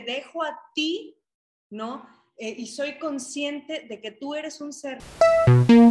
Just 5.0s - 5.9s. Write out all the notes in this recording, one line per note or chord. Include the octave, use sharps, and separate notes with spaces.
E5
B2
A#3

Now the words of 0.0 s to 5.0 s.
dejo a ti, ¿no? Eh, y soy consciente de que tú eres un ser